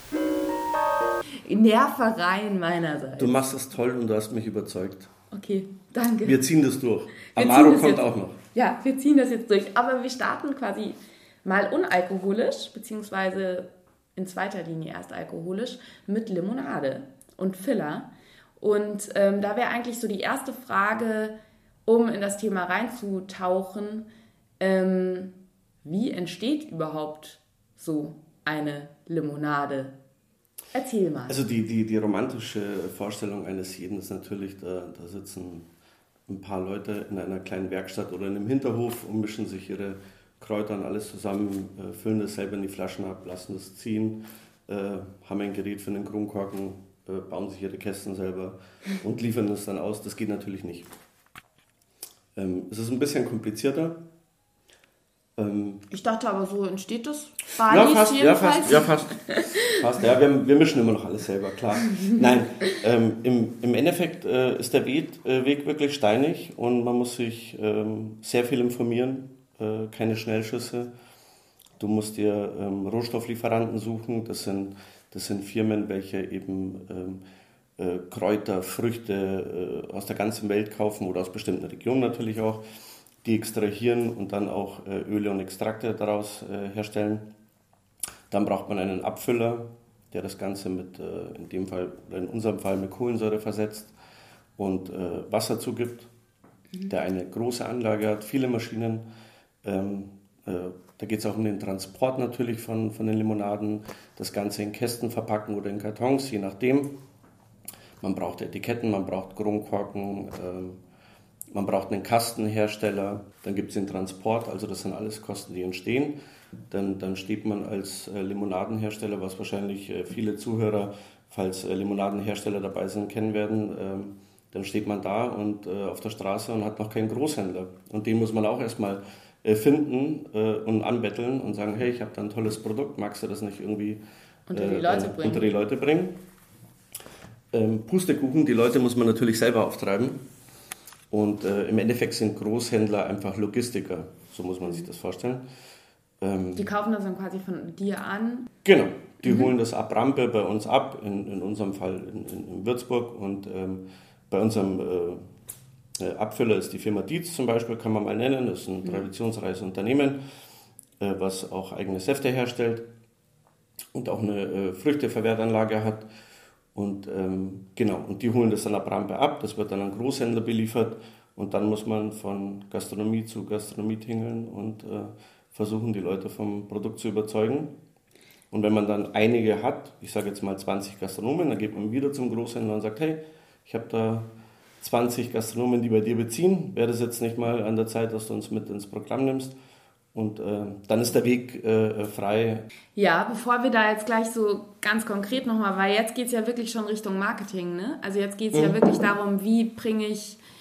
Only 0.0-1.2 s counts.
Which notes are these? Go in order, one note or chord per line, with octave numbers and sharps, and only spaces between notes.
D4 D#4 F#4 B4 C#5
A#5
D5 D#5 A5 C#6 D#6 G6
C#5
F4 A#4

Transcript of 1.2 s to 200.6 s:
Nervereien meinerseits. Du machst das toll und du hast mich überzeugt. Okay, danke. Wir ziehen das durch. Wir Amaro kommt jetzt- auch noch. Ja, wir ziehen das jetzt durch. Aber wir starten quasi mal unalkoholisch, beziehungsweise in zweiter Linie erst alkoholisch, mit Limonade und Filler. Und ähm, da wäre eigentlich so die erste Frage, um in das Thema reinzutauchen, ähm, wie entsteht überhaupt so eine Limonade? Erzähl mal. Also die, die, die romantische Vorstellung eines jeden ist natürlich, da, da sitzen ein paar Leute in einer kleinen Werkstatt oder in einem Hinterhof und mischen sich ihre Kräuter und alles zusammen, äh, füllen das selber in die Flaschen ab, lassen das ziehen, äh, haben ein Gerät für den Kronkorken, äh, bauen sich ihre Kästen selber und liefern das dann aus. Das geht natürlich nicht. Ähm, es ist ein bisschen komplizierter. Ähm, ich dachte aber, so entsteht das. Balis ja, fast, ja, fast, ja, fast. fast ja, wir, wir, mischen immer noch alles selber, klar. Nein, ähm, im, im Endeffekt äh, ist der Weg, äh, Weg, wirklich steinig und man muss sich ähm, sehr viel informieren, äh, keine Schnellschüsse. Du musst dir ähm, Rohstofflieferanten suchen, das sind, das sind Firmen, welche eben ähm, äh, Kräuter, Früchte äh, aus der ganzen Welt kaufen oder aus bestimmten Regionen natürlich auch die extrahieren und dann auch äh, Öle und Extrakte daraus äh, herstellen. Dann braucht man einen Abfüller, der das Ganze mit, äh, in dem Fall, in unserem Fall mit Kohlensäure versetzt und Wasser zugibt, mhm. der eine große Anlage hat, viele Maschinen. Ähm, da geht es auch um den Transport natürlich von, von den Limonaden, das Ganze in Kästen verpacken oder in Kartons, je nachdem. Man braucht Etiketten, man braucht Kronkorken, ähm, man braucht einen Kastenhersteller, dann gibt es den Transport, also das sind alles Kosten, die entstehen. Dann, dann steht man als äh, Limonadenhersteller, was wahrscheinlich äh, viele Zuhörer, falls äh, Limonadenhersteller dabei sind, kennen werden, ähm, dann steht man da und auf der Straße und hat noch keinen Großhändler. Und den muss man auch erstmal finden und anbetteln und sagen, hey, ich habe da ein tolles Produkt, magst du das nicht irgendwie unter die Leute bringen? Unter die Leute bringen? Ähm, Pustekuchen, die Leute muss man natürlich selber auftreiben. Und äh, im Endeffekt sind Großhändler einfach Logistiker, so muss man sich das vorstellen. Ähm, die kaufen das dann quasi von dir an? Genau, die mhm. holen das ab Rampe bei uns ab, in, in unserem Fall in, in, in Würzburg. Und ähm, bei unserem äh, äh Abfüller ist die Firma Dietz zum Beispiel, kann man mal nennen. Das ist ein mhm. traditionsreiches Unternehmen, äh, was auch eigene Säfte herstellt und auch eine äh, Früchteverwertanlage hat. Und ähm, genau, und die holen das dann ab Rampe ab, das wird dann an Großhändler beliefert und dann muss man von Gastronomie zu Gastronomie tingeln und äh, versuchen, die Leute vom Produkt zu überzeugen. Und wenn man dann einige hat, ich sage jetzt mal 20 Gastronomen, dann geht man wieder zum Großhändler und sagt, hey, ich habe da 20 Gastronomen, die bei dir beziehen, wäre das jetzt nicht mal an der Zeit, dass du uns mit ins Programm nimmst? Und äh, dann ist der Weg äh, frei. Ja, bevor wir da jetzt gleich so ganz konkret nochmal, weil jetzt geht es ja wirklich schon Richtung Marketing, ne? Also jetzt geht es mhm. ja wirklich darum, wie bringe ich